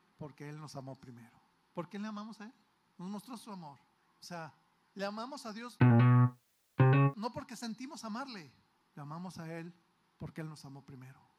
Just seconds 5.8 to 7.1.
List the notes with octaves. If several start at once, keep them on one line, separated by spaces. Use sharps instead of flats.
B2
A#2
B2
C3
C#3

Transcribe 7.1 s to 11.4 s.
no porque sentimos amarle, le amamos a Él porque Él nos amó primero.